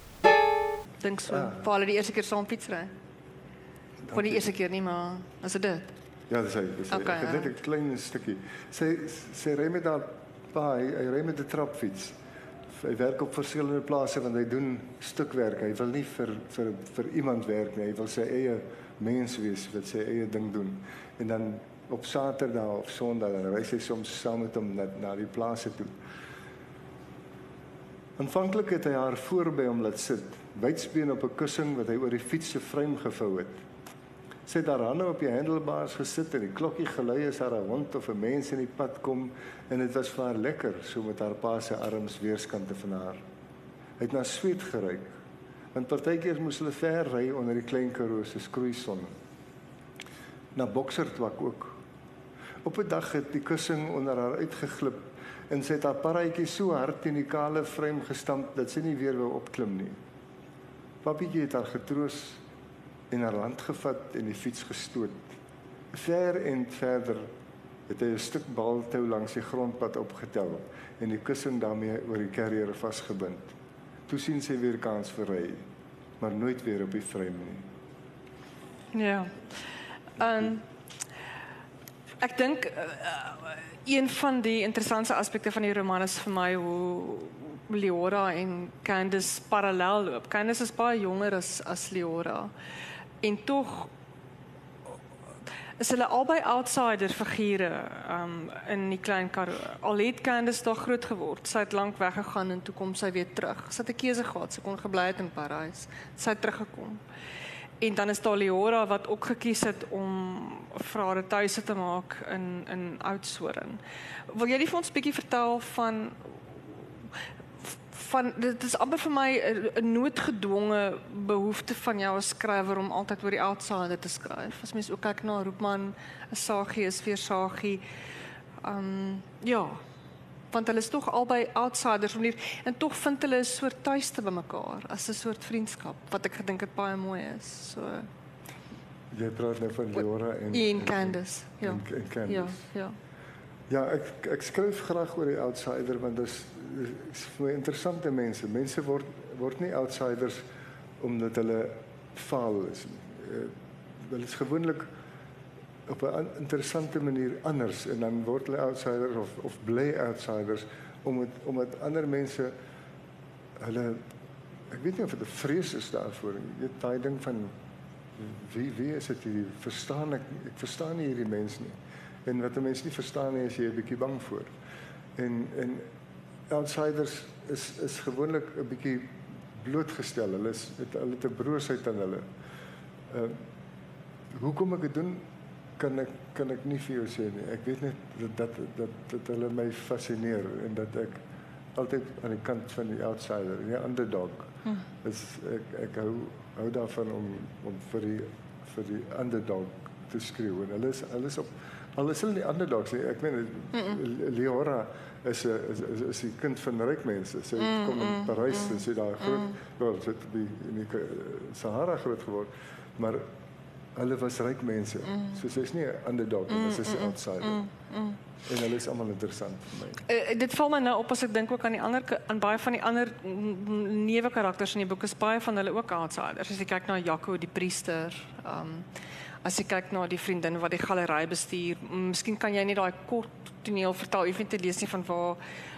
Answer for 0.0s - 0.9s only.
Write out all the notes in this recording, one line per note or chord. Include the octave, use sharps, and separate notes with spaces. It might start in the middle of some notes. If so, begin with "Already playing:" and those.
G#4 A4 D5 G#5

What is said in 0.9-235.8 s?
Dink so. Ah. Vir hulle die eerste keer saam fietsry. Voor die eerste keer nie, maar as dit dit. Ja, dis hy. Dis hy. Okay, Ek het net ja. 'n klein stukkie. Sy sy ry met haar pa, hy, hy ry met 'n trapfiets. Hy werk op verskillende plase want hy doen stukwerk. Hy wil nie vir vir vir iemand werk nie. Hy wil sy eie mens wees wat sy eie ding doen. En dan op Saterdag of Sondag dan ry sy soms saam met hom na na die plase toe. Aanvanklik het hy haar voorby hom laat sit, wydsbeen op 'n kussing wat hy oor die fiets se frame gevou het. Sy het haar hande op die handlebars gesit en die klokkie gelui as haar 'n hond of 'n mens in die pad kom en dit was vir haar lekker so met haar pa se arms weerskante van haar. Hy het na sweet geruik. Want partykeer moes hulle ver ry onder die klein Karoo se skroeison. Na boksertwak ook. Op 'n dag het die kussing onder haar uitgeglip en sy het haar parrytjie so hard in die kale frame gestamp dat sy nie weer wou opklim nie. Papietjie het haar getroos en haar hand gevat en die fiets gestoot. Ver en verder het hy 'n stuk baltou langs die grondpad opgetel en die kussing daarmee oor die carrier vasgebind. Toe sien sy weer kans vir ry, maar nooit weer op die frame nie. Ja. En ek dink uh, een van die interessante aspekte van die roman is vir my hoe Leora en Candice parallel loop. Candice is baie jonger as as Leora. En tog is hulle albei outsider figure um in die klein Karoo. Al het Candice daar groot geword. Sy het lank weggegaan en toe kom sy weer terug. Sy het 'n keuse gehad. Sy kon gebly het in Parys. Sy het teruggekom. En dan is daar Leora wat ook gekies het om vir haar 'n tuise te maak in in Oudtshoorn. Wil jy nie vir ons bietjie vertel van van dit is amper vir my 'n noodgedwonge behoefte van jou as skrywer om altyd oor die outsider te skryf. As mens ook kyk na Roepman, Sagie is weer Sagie. Um ja. Want hulle is tog albei outsiders manier en tog vind hulle 'n soort tuiste by mekaar as 'n soort vriendskap wat ek gedink het baie mooi is. So Jy praat nou van Leora en en Candice. Ja. En, en Candice. Ja, ja. Ja, ek ek skryf graag oor die outsider want dit is, is vir my interessante mense. Mense word word nie outsiders omdat hulle faal is. Uh, hulle is gewoonlik op 'n an- interessante manier anders en dan word hulle outsiders of of bly outsiders omdat omdat ander mense hulle ek weet nie of dit 'n vrees is daarvoor nie. Jy weet daai ding van wie wie is dit hier verstaan ek ek verstaan nie hierdie mens nie. En wat 'n mens nie verstaan nie is jy 'n bietjie bang voor. En en outsiders is is gewoonlik 'n bietjie blootgestel. Hulle is het, hulle het 'n broosheid aan hulle. Uh hoekom ek dit doen kan ek kan ek nie vir jou sê nie. Ek weet net dat dat dat, dat hulle my fascineer en dat ek altyd aan die kant van die outsider, die underdog. Hm. Is ek ek hou hou daarvan om om vir die vir die underdog te skreeu en hulle is hulle is op al is hulle nie underdogs nie. Ek meen mm -mm. Leora is 'n is, is, is die kind van ryk mense. Sy mm, kom in Parys mm, en sy daar groot mm. sy het by in die Sahara groot geword. Maar hulle was ryk mense. Mm. So sy's nie underdog nie, mm, sy's 'n outsider. Mm, mm. En hulle is almal interessant vir my. Uh, dit val my nou op as ek dink ook aan die ander aan baie van die ander mm, neuwe karakters in die boek is baie van hulle ook outsiders. As jy kyk na Jaco die priester, um as jy kyk na die vriendin wat die galery bestuur, mm, miskien kan jy net daai kort toneel vertel. Ek weet nie lees nie van waar